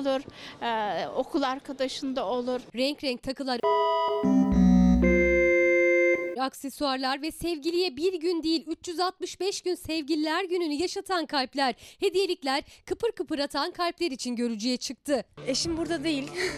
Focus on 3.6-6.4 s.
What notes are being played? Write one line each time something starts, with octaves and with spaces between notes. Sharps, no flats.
G#4 E5 B5
G3 C4
B1 F#3 B3
F4 C5 C7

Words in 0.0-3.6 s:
e, okul arkadaşın da olur. Renk renk takılar,